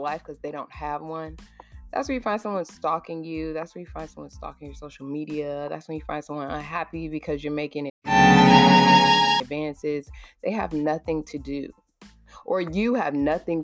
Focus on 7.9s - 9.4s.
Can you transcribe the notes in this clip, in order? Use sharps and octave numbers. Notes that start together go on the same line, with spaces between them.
D2 C#3 F#3 B3 G5 A5
G#5 A#5